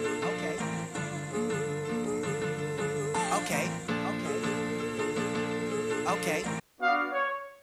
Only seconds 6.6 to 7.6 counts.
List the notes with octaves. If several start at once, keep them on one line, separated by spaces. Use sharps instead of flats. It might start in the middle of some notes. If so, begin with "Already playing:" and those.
B3 D4 F#4 F5
C#5